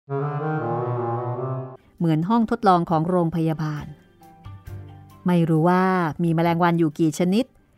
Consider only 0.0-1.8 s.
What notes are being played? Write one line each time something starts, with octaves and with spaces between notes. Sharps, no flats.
C#3
D3
D#3
A#2
B2
A#2
B2
C3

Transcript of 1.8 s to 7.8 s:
เหมือนห้องทดลองของโรงพยาบาลไม่รู้ว่ามีแมลงวันอยู่กี่ชนิด